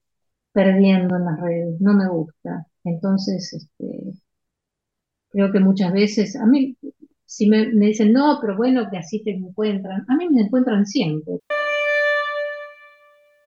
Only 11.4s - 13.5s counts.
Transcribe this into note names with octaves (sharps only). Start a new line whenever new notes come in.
D5